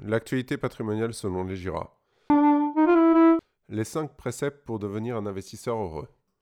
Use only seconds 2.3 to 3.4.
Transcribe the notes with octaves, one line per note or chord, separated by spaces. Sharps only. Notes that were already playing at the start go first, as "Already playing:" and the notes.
Already playing: D4
D#4
F4
E4
E4